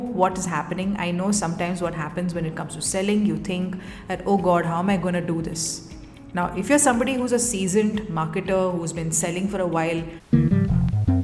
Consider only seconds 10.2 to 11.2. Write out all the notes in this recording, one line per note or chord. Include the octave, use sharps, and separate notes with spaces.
D2 D3 E3 A#3
G#2 C#3 F3 G3
D#1 C3 F3
G#2
F#2 C4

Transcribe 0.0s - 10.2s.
what is happening. I know sometimes what happens when it comes to selling. You think that oh god how am i going to do this now if you're somebody who's a seasoned marketer who's been selling for a while